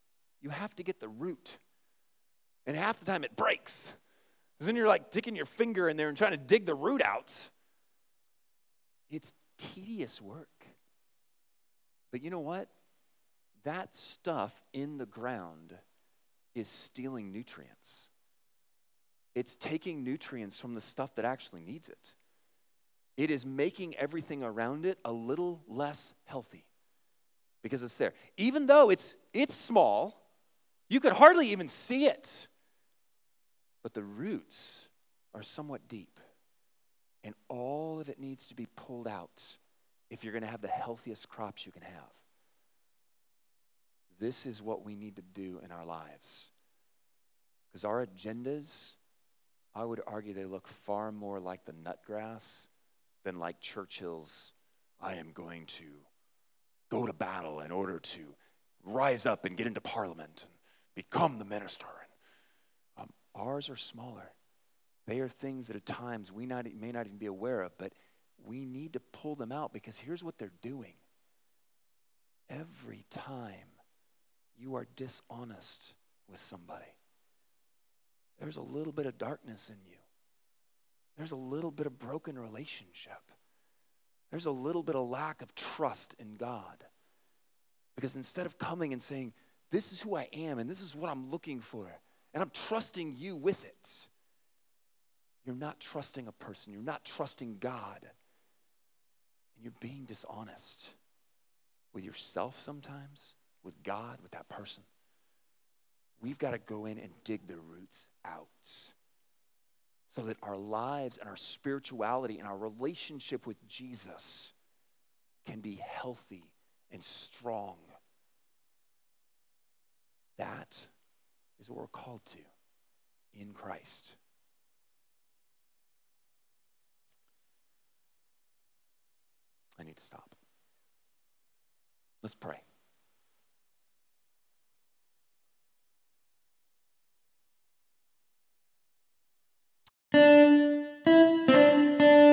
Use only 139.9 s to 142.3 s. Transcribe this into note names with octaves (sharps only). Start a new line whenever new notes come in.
D4
E4
C4
D4
D4